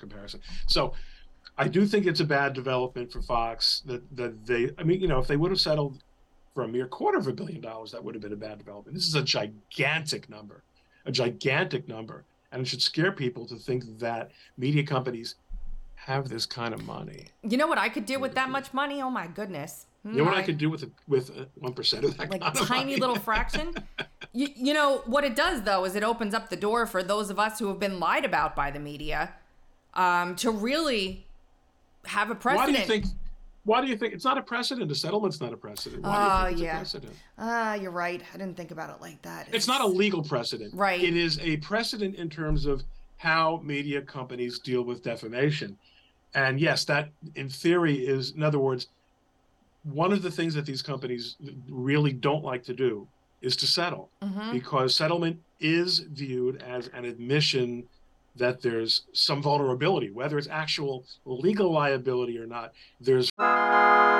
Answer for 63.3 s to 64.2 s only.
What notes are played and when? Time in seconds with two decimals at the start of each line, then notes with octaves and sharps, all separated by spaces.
63.39 G#3 B3 F4 G#4 E6
63.56 C6
63.72 C6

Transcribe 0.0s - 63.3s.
comparison. So. I do think it's a bad development for Fox that, that they, I mean, you know, if they would have settled for a mere quarter of a billion dollars, that would have been a bad development. This is a gigantic number, a gigantic number. And it should scare people to think that media companies have this kind of money. You know what I could do with that much money? Oh my goodness. You know what I could do with a, with one percent of that like kind of tiny money? little fraction. You, you know what it does though is it opens up the door for those of us who have been lied about by the media um, to really have a precedent. Why do you think? Why do you think it's not a precedent? A settlement's not a precedent. Why Oh, do you think it's yeah. a precedent? Ah, you're right. I didn't think about it like that. It's not a legal precedent. Right. It is a precedent in terms of how media companies deal with defamation. And yes, that in theory is, in other words, one of the things that these companies really don't like to do is to settle Mhm. because settlement is viewed as an admission that there's some vulnerability, whether it's actual legal liability or not, there's